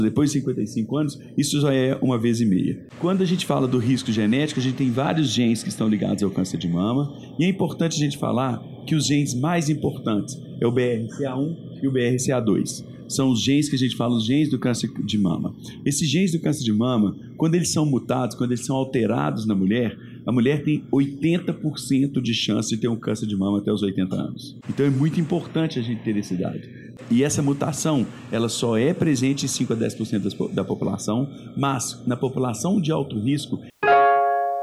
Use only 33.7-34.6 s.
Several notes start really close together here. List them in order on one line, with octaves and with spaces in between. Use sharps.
G#4 F5 C#5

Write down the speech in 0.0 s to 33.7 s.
depois de 55 anos, isso já é uma vez e meia. Quando a gente fala do risco genético, a gente tem vários genes que estão ligados ao câncer de mama e é importante a gente falar que os genes mais importantes é o BRCA1 e o BRCA2 são os genes que a gente fala, os genes do câncer de mama. Esses genes do câncer de mama, quando eles são mutados, quando eles são alterados na mulher, a mulher tem 80% de chance de ter um câncer de mama até os 80 anos. Então é muito importante a gente ter esse dado. E essa mutação, ela só é presente em 5 a 10% da população, mas na população de alto risco,